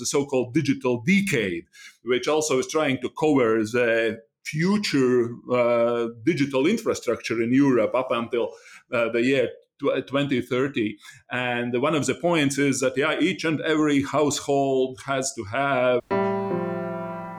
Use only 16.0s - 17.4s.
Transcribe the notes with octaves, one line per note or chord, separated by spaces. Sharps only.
A2 G3
F3